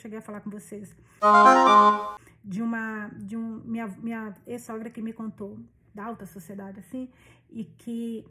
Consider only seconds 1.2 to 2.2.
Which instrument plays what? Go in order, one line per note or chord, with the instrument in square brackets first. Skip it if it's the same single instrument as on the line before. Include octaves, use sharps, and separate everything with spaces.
[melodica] G#3 D#5
F5
C4 F4 G5
A#5
G#3 D6